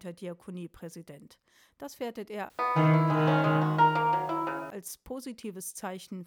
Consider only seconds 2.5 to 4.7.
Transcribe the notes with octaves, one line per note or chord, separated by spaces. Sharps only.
B3
D#3 E3
E4
D#3 G#3
C#4
G#3
F#4
A#4
A#3
F#3
E4
C#3